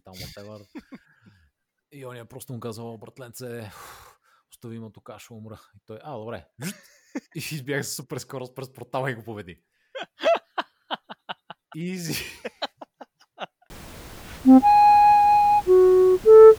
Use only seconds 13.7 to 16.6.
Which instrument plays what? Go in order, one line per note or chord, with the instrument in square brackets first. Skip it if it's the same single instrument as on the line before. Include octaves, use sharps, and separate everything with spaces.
[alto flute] C4
G#5
F#4
A4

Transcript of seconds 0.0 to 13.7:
там whatever. и он е просто му казал, братленце, остави ме тук, ще умра. И той, а, добре. и избяга с супер скорост през портала и го победи. Изи.